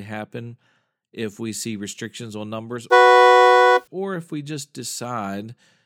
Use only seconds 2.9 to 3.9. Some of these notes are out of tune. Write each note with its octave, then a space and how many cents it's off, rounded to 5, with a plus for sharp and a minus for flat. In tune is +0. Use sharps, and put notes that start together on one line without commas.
F#4 +0 B4 +0